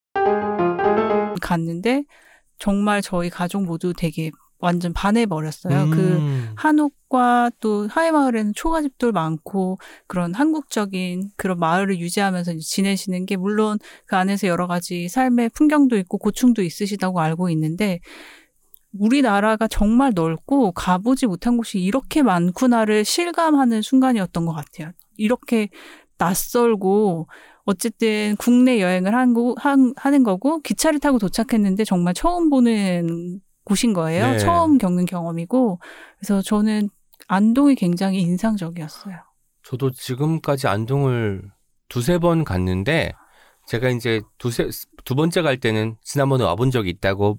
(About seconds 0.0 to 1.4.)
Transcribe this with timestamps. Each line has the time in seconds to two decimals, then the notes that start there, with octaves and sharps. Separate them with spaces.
0.16 G4
0.26 G#3 G#4
0.42 G#3 G#4
0.59 F3 F4
0.79 G4
0.84 G#3 G#4
0.97 A3 A4
1.10 G#3 G#4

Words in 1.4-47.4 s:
갔는데 정말 저희 가족 모두 되게 완전 반해버렸어요. 그 음. 한옥과 또 하회마을에는 초가집들 많고 그런 한국적인 그런 마을을 유지하면서 지내시는 게 물론 그 안에서 여러 가지 삶의 풍경도 있고 고충도 있으시다고 알고 있는데 우리나라가 정말 넓고 가보지 못한 곳이 이렇게 많구나를 실감하는 순간이었던 것 같아요. 이렇게 낯설고 어쨌든 국내 여행을 한 거, 한, 하는 거고 기차를 타고 도착했는데 정말 처음 보는 곳인 거예요. 네. 처음 겪는 경험이고 그래서 저는 안동이 굉장히 인상적이었어요. 저도 지금까지 안동을 두세 번 갔는데 제가 이제 두세 두 번째 갈 때는 지난번에 와본 적이 있다고